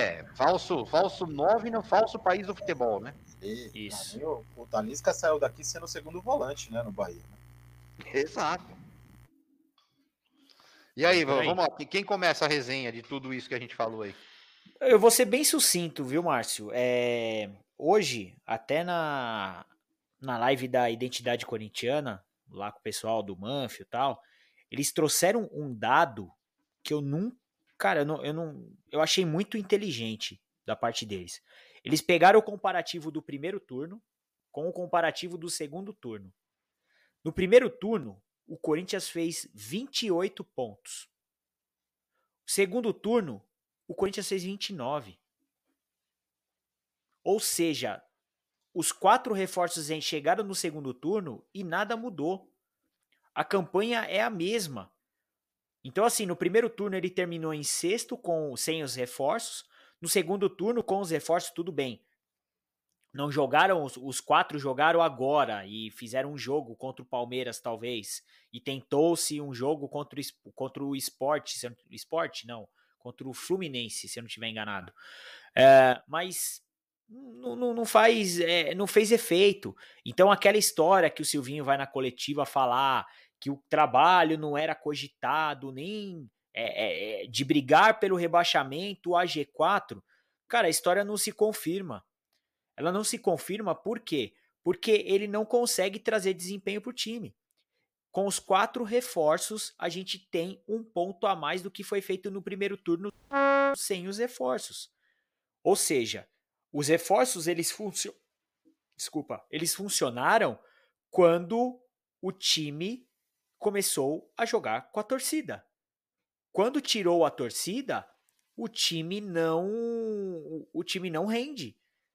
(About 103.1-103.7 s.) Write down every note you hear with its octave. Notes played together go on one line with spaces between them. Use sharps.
C#4